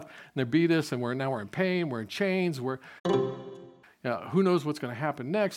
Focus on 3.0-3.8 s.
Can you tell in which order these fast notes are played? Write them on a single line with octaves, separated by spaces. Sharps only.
F3 G3 C3